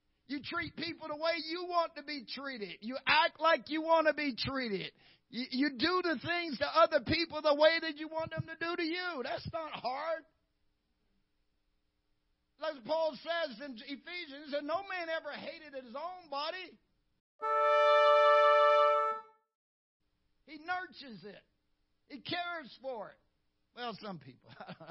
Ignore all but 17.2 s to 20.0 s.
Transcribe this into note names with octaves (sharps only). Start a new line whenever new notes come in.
A4 D5